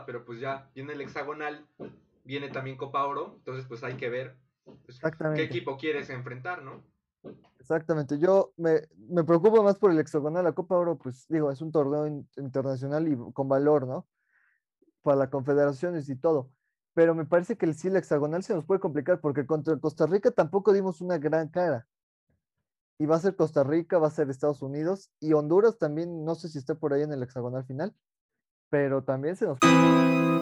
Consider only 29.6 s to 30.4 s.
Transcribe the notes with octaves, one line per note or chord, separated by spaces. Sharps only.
E3 C4 E4 D#6